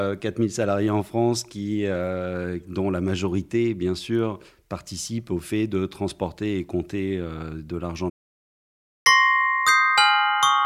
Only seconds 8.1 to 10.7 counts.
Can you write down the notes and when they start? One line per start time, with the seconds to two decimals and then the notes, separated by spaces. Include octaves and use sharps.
9.06 C6 C#6 A#6 C7
9.67 D#6 G6 C7
9.98 G#5 F6 F#7
10.43 C#6 D#6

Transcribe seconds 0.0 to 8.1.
4000 salariés en France qui, dont la majorité, bien sûr, participe au fait de transporter et compter euh, de l'argent